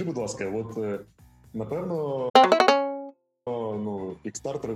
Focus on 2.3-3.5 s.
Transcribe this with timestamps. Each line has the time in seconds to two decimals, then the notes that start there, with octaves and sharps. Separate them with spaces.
2.35 C4
2.44 F#3
2.52 E4
2.60 F#4
2.68 C#4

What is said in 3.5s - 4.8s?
ну, Kickstarter